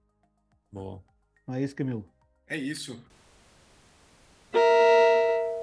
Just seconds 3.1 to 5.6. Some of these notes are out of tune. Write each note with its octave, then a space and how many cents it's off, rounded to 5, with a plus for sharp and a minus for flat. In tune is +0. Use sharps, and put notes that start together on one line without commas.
A#4 +0 E5 +0